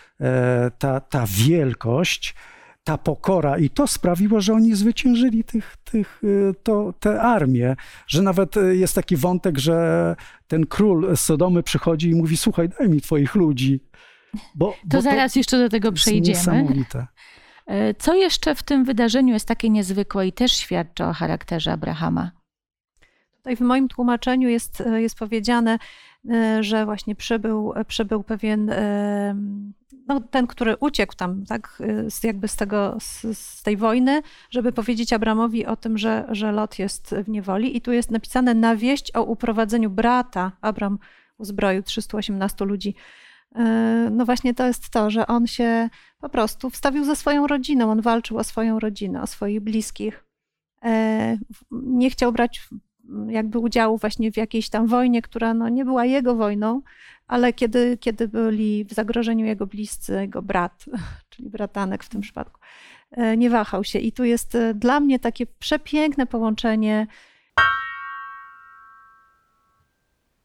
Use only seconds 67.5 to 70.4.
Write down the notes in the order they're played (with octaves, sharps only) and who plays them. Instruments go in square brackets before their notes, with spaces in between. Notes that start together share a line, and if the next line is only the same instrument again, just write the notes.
[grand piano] C#6 E6 F6 G6 A#6